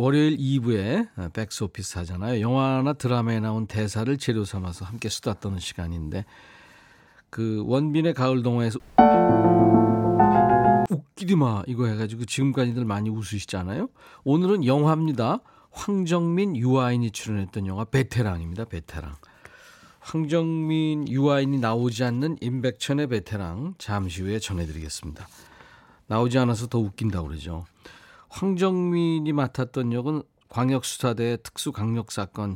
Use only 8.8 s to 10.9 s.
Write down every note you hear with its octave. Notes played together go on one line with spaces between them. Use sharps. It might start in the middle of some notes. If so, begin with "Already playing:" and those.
A3 D5 F#5
F3
A2
F3
A2
A3
A2
F3
G#3 F#5 A5
B2 F5 G#5
B2 F5 G#5
G#3 F5 G#5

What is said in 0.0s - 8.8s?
월요일 2부에 백스오피스 하잖아요. 영화나 드라마에 나온 대사를 재료 삼아서 함께 수다 떠는 시간인데 그 원빈의 가을 동화에서